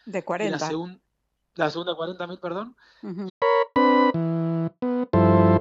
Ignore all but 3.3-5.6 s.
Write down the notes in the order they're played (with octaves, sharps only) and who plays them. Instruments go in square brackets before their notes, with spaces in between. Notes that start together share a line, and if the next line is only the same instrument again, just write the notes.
[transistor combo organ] A#4 C#5 B5
C4 D4 B4 B5
E3
B3
G2 F3 E4 A4 C5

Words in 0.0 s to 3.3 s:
De 40. La, segun, la segunda 40 mil, perdón, Uh -huh.